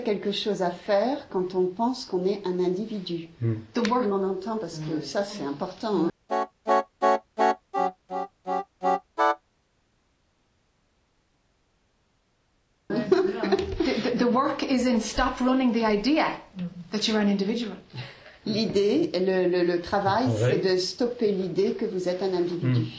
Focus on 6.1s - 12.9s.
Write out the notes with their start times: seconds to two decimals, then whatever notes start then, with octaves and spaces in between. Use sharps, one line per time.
6.30 A3 C#4 F#4 C#5
6.67 A3 C#4 F#4 C#5
7.02 A3 C#4 F#4 C#5
7.38 A3 C#4 F#4 C#5
7.74 F#3 C#4 G4
8.10 F#3 C#4 G4
8.46 F#3 C#4 G4
8.82 F#3 C#4 G4
9.18 E4 A4 D5 F#5